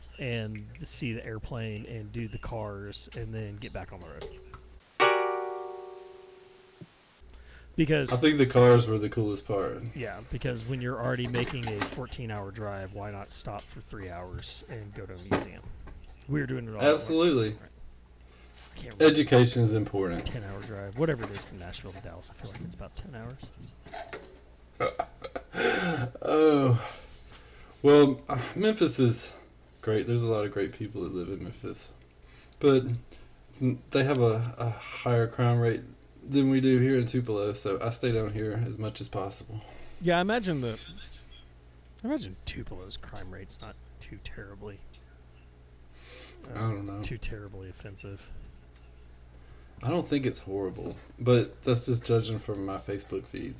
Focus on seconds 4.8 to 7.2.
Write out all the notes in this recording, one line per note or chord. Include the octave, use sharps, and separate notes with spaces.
F#4 G4 A#4 D5 F#5 G#5